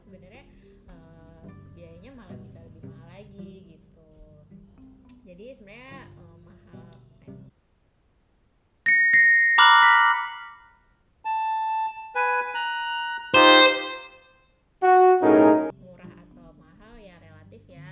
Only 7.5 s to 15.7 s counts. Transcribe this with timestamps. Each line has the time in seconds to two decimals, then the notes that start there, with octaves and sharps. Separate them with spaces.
8.86 A#6 C#7
9.13 A#6 C7
9.58 A#5 B5 D6 F6 F#6 F#7
9.83 B6
11.25 A5
12.15 B4 G#5
12.55 A#5 F#6
13.34 D#4 F4 G4 C5
14.83 F#4
15.22 B1 A2 C#4 D#4 G#4 A#4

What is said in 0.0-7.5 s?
sebenarnya eh, biayanya malah bisa lebih mahal lagi gitu. Jadi sebenarnya eh,